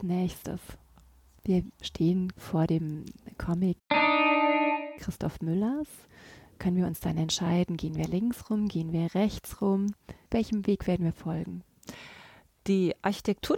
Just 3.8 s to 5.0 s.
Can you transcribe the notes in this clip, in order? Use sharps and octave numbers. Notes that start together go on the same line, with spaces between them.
D4 D#4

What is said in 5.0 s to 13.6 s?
Christoph Müllers. Können wir uns dann entscheiden, gehen wir links rum, gehen wir rechts rum? Welchem Weg werden wir folgen? Die Architektur